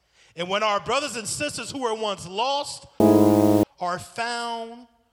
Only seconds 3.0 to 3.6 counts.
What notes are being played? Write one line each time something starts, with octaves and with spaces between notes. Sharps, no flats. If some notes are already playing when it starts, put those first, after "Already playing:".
Already playing: G#2 A3 E4 G#4